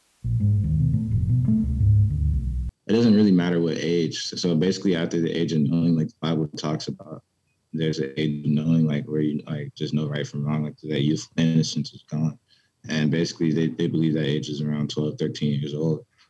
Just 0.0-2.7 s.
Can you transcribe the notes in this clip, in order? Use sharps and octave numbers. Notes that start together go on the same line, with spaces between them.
A#1
G#2
D#2
B2
A2
F1
B2
A3
C#2
G#2
D2
B1